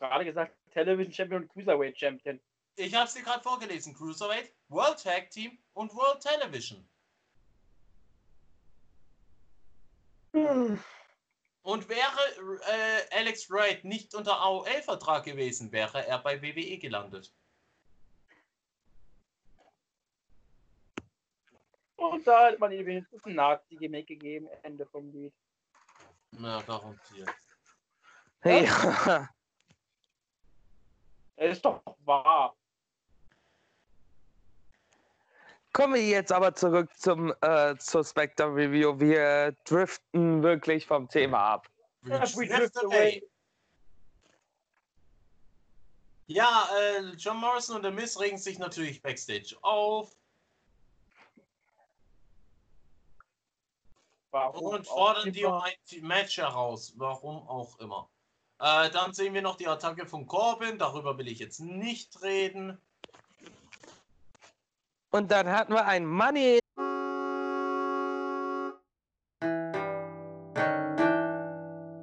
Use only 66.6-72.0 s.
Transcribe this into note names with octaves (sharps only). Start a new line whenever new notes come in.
C#4 F#4 G#4
E3
G2 G3
D3 D#3 C#4
E3 D4 G5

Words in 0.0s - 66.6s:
gerade gesagt, Television Champion und Cruiserweight Champion. Ich habe es dir gerade vorgelesen. Cruiserweight, World Tag Team und World Television. Und wäre äh, Alex Wright nicht unter AOL-Vertrag gewesen, wäre er bei WWE gelandet. Und da hat man ihm wenigstens ein Nazi-Gimmick gegeben. Ende vom Lied. Na, garantiert. Ja. Er ist doch wahr. Kommen wir jetzt aber zurück zum äh, zur Spectre Review. Wir driften wirklich vom Thema ab. Away. Ja, äh, John Morrison und The Miz regen sich natürlich backstage auf Warum und fordern die um ein Match heraus. Warum auch immer. Äh, dann sehen wir noch die Attacke von Corbin. Darüber will ich jetzt nicht reden. Und dann hatten wir ein Money